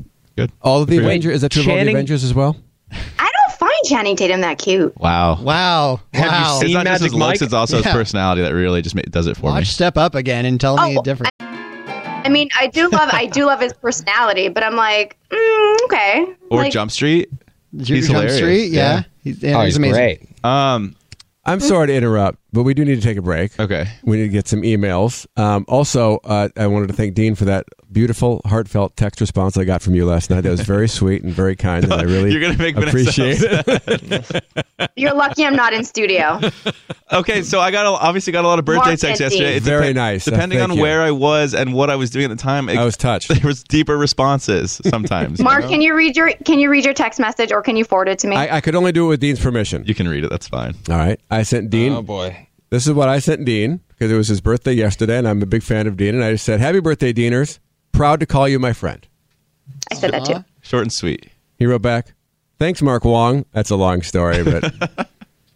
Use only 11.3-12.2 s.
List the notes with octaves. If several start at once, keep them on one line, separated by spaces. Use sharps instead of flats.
A#3 F4 C5
E4 F4 G#4
C#5
G3 G#3 A#4 C5 E5 G5
E3 F3 A3 B3 D4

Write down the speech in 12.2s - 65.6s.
I mean, I do love I do love his personality, but I'm like, mm, okay. Or like, Jump Street. He's Jump hilarious. Street, yeah. Yeah. He's, yeah, oh, he's he's amazing. great. Um. I'm sorry to interrupt, but we do need to take a break. Okay. We need to get some emails. Um, also, uh, I wanted to thank Dean for that beautiful, heartfelt text response I got from you last night. That was very sweet and very kind, and I really You're gonna make appreciate it. You're lucky I'm not in studio. Okay, so I got a, obviously got a lot of birthday Mark texts yesterday. Dean. It Very nice. Uh, Depending thank on you. where I was and what I was doing at the time, it, I was touched. there was deeper responses sometimes. you Mark, know? can you read your can you read your text message or can you forward it to me? I, I could only do it with Dean's permission. You can read it. That's fine. All right. I sent Dean. Oh, boy. This is what I sent Dean because it was his birthday yesterday, and I'm a big fan of Dean. And I just said, "Happy birthday, Deaners! Proud to call you my friend." I said that too. Short and sweet. He wrote back, "Thanks, Mark Wong." That's a long story, but